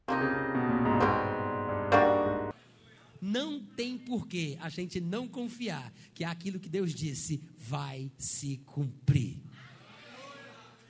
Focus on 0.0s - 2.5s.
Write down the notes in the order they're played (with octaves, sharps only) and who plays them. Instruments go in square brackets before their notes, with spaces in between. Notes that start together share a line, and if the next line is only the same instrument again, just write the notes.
[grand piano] C3 [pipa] F3 A#3 D#4
[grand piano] C#3
C3
B2
A#2
G#2
G2
[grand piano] G#2 [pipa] B2 G3 C4
[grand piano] G2
[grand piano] G#2 [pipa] G3 A#3 D4 F#4
[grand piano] G#2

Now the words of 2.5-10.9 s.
Não tem porquê a gente não confiar que aquilo que Deus disse vai se cumprir.